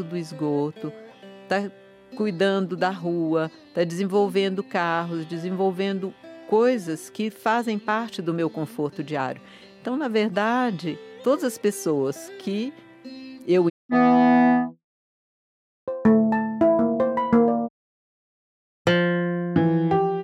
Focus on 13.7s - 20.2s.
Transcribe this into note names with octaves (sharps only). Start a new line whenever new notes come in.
E3 B3
C5
A3
A5
E4
A#3
C5
B5
A#3
D5
F3
E3
G4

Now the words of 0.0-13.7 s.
do esgoto, está cuidando da rua, está desenvolvendo carros, desenvolvendo coisas que fazem parte do meu conforto diário. Então, na verdade, todas as pessoas que eu